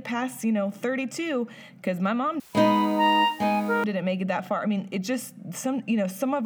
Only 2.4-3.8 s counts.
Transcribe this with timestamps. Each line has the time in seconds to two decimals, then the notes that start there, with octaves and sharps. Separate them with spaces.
2.55 G#3 B3 D#4 B5
2.98 A#5
3.39 G#3 B3 D#4 G#5
3.68 A#4